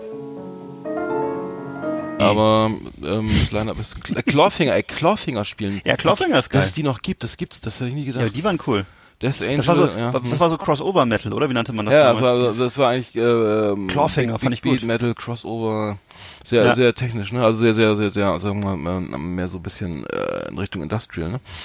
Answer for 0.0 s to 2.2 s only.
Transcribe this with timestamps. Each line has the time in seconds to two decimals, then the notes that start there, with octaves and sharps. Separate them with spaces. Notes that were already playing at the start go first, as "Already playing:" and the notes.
Already playing: A3 C#5
0.12 C#3
0.37 F#3
0.61 C#3
0.84 A3 D#4 D#5
0.97 F4 F5
1.09 C#3 A4 A5
1.22 C#5
1.33 F#3
1.58 C#3
1.75 F5
1.82 A#3 D#4 D#5
1.98 D#4 D#5